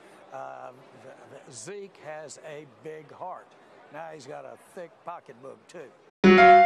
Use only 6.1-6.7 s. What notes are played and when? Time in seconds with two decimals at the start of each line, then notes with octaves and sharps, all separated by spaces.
6.24 F#3
6.38 F5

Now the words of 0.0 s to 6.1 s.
Uh, Zeke has a big heart. Now he's got a thick pocketbook, too.